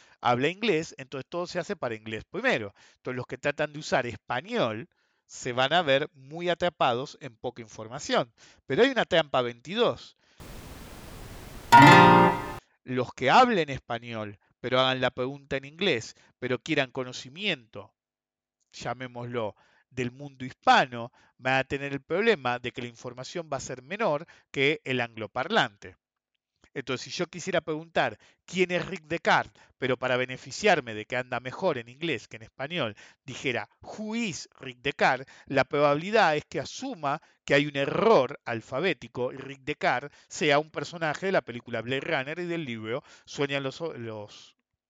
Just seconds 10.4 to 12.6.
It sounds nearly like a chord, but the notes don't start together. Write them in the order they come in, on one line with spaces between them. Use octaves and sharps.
A#2 C#3 D4 F3 G3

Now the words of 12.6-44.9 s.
Los que hablen español, pero hagan la pregunta en inglés, pero quieran conocimiento, llamémoslo, del mundo hispano va a tener el problema de que la información va a ser menor que el angloparlante. Entonces, si yo quisiera preguntar quién es Rick Descartes, pero para beneficiarme de que anda mejor en inglés que en español, dijera Who is Rick Descartes, la probabilidad es que asuma que hay un error alfabético y Rick Descartes sea un personaje de la película Blade Runner y del libro Sueñan los, los,